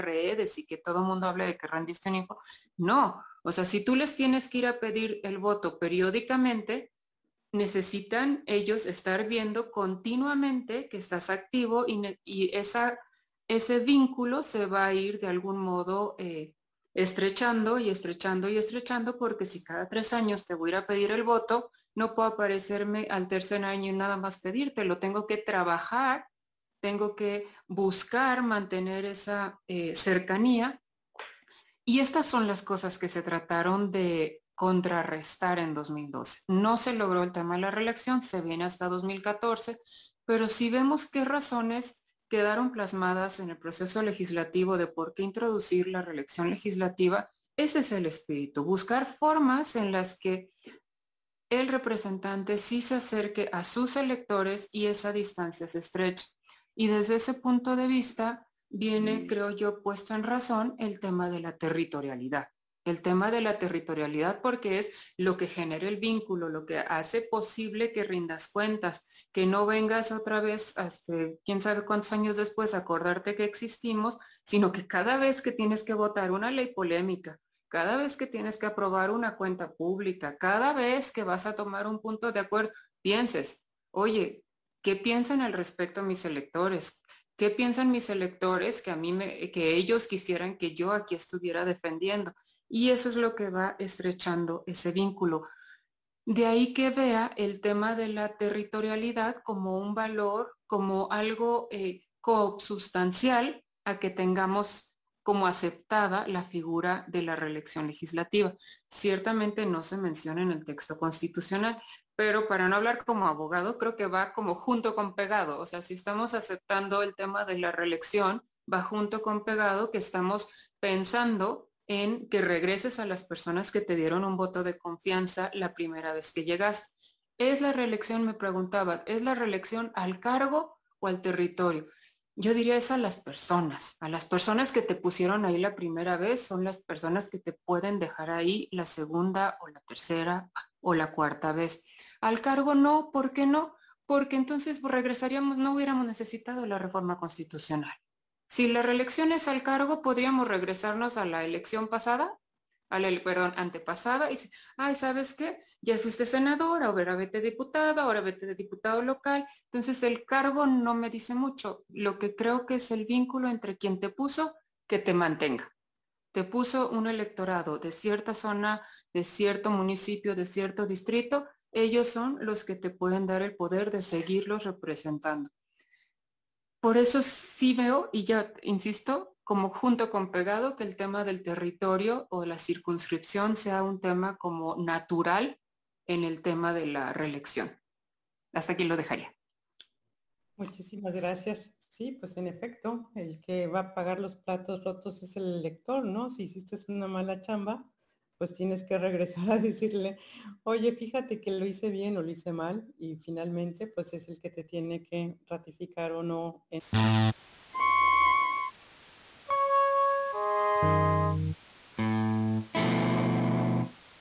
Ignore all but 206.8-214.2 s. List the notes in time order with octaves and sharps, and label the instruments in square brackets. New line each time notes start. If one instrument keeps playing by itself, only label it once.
[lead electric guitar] A2
[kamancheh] C6 C#6
[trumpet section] C#5 [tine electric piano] C#6
[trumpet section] G#4 D#5 C6
[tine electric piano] F#2 D#3
[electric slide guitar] A2
B2 F3 A3 E4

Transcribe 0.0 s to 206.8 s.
redes y que todo el mundo hable de que rendiste un informe. No, o sea, si tú les tienes que ir a pedir el voto periódicamente, necesitan ellos estar viendo continuamente que estás activo y, y esa ese vínculo se va a ir de algún modo eh, estrechando y estrechando y estrechando porque si cada tres años te voy a ir a pedir el voto, no puedo aparecerme al tercer año y nada más pedirte, lo tengo que trabajar, tengo que buscar mantener esa eh, cercanía. Y estas son las cosas que se trataron de contrarrestar en 2012. No se logró el tema de la reelección, se viene hasta 2014, pero si vemos qué razones quedaron plasmadas en el proceso legislativo de por qué introducir la reelección legislativa, ese es el espíritu, buscar formas en las que el representante sí se acerque a sus electores y esa distancia se estreche. Y desde ese punto de vista viene, creo yo, puesto en razón el tema de la territorialidad el tema de la territorialidad porque es lo que genera el vínculo, lo que hace posible que rindas cuentas, que no vengas otra vez, hasta quién sabe cuántos años después, acordarte que existimos, sino que cada vez que tienes que votar una ley polémica, cada vez que tienes que aprobar una cuenta pública, cada vez que vas a tomar un punto de acuerdo, pienses, oye, ¿qué piensan al respecto mis electores? ¿Qué piensan mis electores que a mí me, que ellos quisieran que yo aquí estuviera defendiendo? Y eso es lo que va estrechando ese vínculo. De ahí que vea el tema de la territorialidad como un valor, como algo eh, a que tengamos como aceptada la figura de la reelección legislativa. Ciertamente no se menciona en el texto constitucional, pero para no hablar como abogado, creo que va como junto con pegado. O sea, si estamos aceptando el tema de la reelección, va junto con pegado que estamos pensando en que regreses a las personas que te dieron un voto de confianza la primera vez que llegaste. ¿Es la reelección, me preguntabas, es la reelección al cargo o al territorio? Yo diría es a las personas, a las personas que te pusieron ahí la primera vez son las personas que te pueden dejar ahí la segunda o la tercera o la cuarta vez. Al cargo no, ¿por qué no? Porque entonces regresaríamos, no hubiéramos necesitado la reforma constitucional. Si la reelección es al cargo, podríamos regresarnos a la elección pasada, a la, perdón, antepasada, y ay, ¿sabes qué? Ya fuiste senador, ahora vete diputado, ahora vete diputado local. Entonces el cargo no me dice mucho. Lo que creo que es el vínculo entre quien te puso que te mantenga. Te puso un electorado de cierta zona, de cierto municipio, de cierto distrito, ellos son los que te pueden dar el poder de seguirlos representando. Por eso sí veo, y ya insisto, como junto con pegado, que el tema del territorio o la circunscripción sea un tema como natural en el tema de la reelección. Hasta aquí lo dejaría. Muchísimas gracias. Sí, pues en efecto, el que va a pagar los platos rotos es el elector, ¿no? Si hiciste una mala chamba, pues tienes que regresar a decirle, oye, fíjate que lo hice bien o lo hice mal y finalmente pues es el que te tiene que ratificar o no